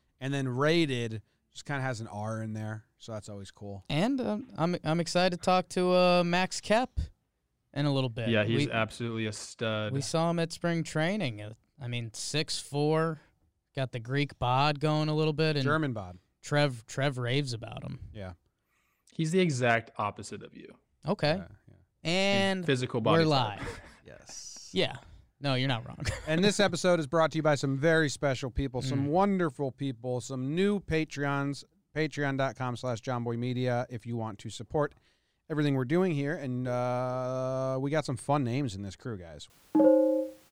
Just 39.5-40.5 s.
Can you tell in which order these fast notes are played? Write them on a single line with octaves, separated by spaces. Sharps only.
D#4 C#5 C5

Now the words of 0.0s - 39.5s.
And then rated just kind of has an R in there, so that's always cool. and um, I'm I'm excited to talk to uh, Max Kep in a little bit. Yeah, he's we, absolutely a stud. we saw him at spring training. Uh, I mean, six four, got the Greek bod going a little bit, and German bod. Trev Trev raves about him. Yeah. He's the exact opposite of you. Okay, Yeah, yeah. in and physical body. we're type. live. Yes. Yeah, no, you're not wrong. and this episode is brought to you by some very special people, some Mm. wonderful people, some new Patreons, patreon.com slash jomboymedia if you want to support everything we're doing here. And uh, we got some fun names in this crew, guys.